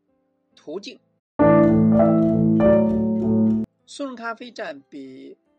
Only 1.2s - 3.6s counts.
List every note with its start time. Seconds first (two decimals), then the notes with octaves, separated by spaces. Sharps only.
1.39 A2 E3 D4
1.69 A2 E3
1.92 D5
1.99 A2 E3 E5
2.30 A2 E3
2.60 A2 F#3 D5
2.91 A2 F#3
3.21 A2 F#3